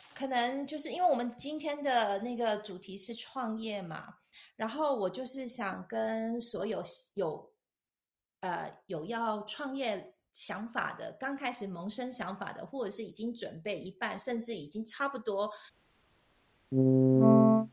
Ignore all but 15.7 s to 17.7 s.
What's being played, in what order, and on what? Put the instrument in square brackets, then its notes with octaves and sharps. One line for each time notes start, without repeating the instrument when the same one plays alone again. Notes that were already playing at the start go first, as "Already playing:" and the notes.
[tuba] C3
[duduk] A3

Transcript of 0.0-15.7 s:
可能就是因为我们今天的那个主题是创业嘛，然后我就是想跟所有有呃有要创业想法的，刚开始萌生想法的，或者是已经准备一半，甚至已经差不多